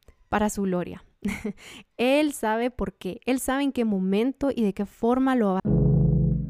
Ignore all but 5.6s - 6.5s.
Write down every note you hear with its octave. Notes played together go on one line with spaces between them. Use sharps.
A#1 C#3 E3 G#3